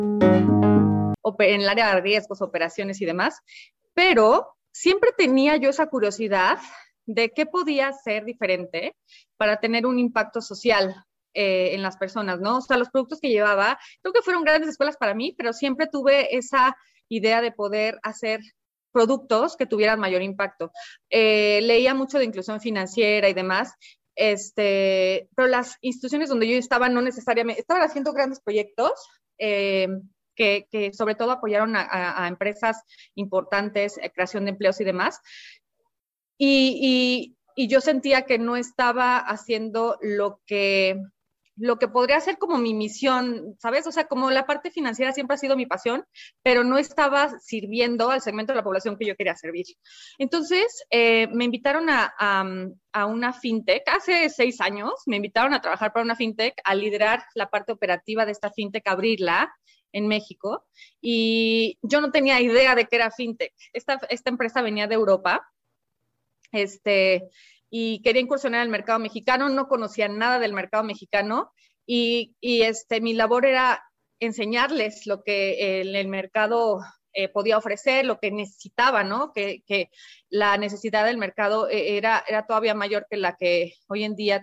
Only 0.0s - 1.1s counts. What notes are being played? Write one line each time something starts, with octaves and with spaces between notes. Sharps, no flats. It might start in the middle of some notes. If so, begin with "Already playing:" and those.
Already playing: G#3
G#2 F#3
G#2
G#3
D#3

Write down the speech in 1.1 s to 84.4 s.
en el área de riesgos, operaciones y demás, pero siempre tenía yo esa curiosidad de qué podía ser diferente para tener un impacto social eh, en las personas, ¿no? O sea, los productos que llevaba, creo que fueron grandes escuelas para mí, pero siempre tuve esa idea de poder hacer productos que tuvieran mayor impacto. Eh, leía mucho de inclusión financiera y demás, este, pero las instituciones donde yo estaba no necesariamente, estaban haciendo grandes proyectos eh, que, sobre todo apoyaron a, empresas importantes, eh, creación de empleos y demás. y, yo sentía que no estaba haciendo lo que lo que podría ser como mi misión, ¿sabes? O sea, como la parte financiera siempre ha sido mi pasión, pero no estaba sirviendo al segmento de la población que yo quería servir. Entonces, eh, me invitaron a, a, una fintech, hace seis años, me invitaron a trabajar para una fintech, a liderar la parte operativa de esta fintech, abrirla en México, y yo no tenía idea de qué era fintech. Esta, esta empresa venía de Europa. Este, y quería incursionar en el mercado mexicano, no conocía nada del mercado mexicano y, este, mi labor era enseñarles lo que el, mercado eh, podía ofrecer, lo que necesitaba, ¿no? Que, la necesidad del mercado eh, era, era todavía mayor que la que hoy en día